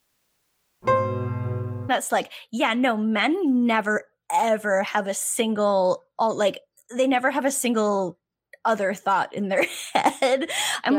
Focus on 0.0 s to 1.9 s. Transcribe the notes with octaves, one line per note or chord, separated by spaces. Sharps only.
G#2 B2 C5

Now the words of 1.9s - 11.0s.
That's like, yeah, no, men never ever have a single all like they never have a single other thought in their head. I'm Yeah.